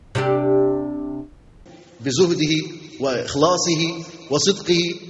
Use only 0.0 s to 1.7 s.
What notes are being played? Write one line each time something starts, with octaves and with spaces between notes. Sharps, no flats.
C3 D4 G4